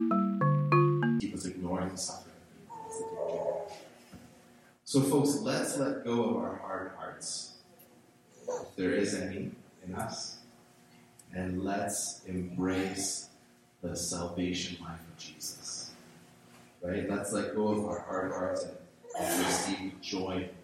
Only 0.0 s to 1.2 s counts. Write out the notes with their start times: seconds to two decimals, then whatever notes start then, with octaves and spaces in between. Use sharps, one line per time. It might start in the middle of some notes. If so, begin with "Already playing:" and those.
Already playing: A#3 E4
0.11 G3
0.41 D3
0.72 D3 F4
1.03 A#3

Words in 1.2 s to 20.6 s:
keep us ignoring the suffering So, folks, let's let go of our hard hearts, if there is any in us, and let's embrace the salvation life of Jesus. Right? Let's let go of our hard hearts and and receive joy and